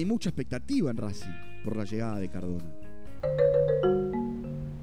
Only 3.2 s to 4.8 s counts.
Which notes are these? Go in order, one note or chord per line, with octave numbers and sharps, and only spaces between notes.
D3 C5 D5
B4 C#5
D3 B4 C#5
A#4 C5
G3 F#4
A#3
D3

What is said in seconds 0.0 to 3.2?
mucha expectativa en Racing por la llegada de Cardona.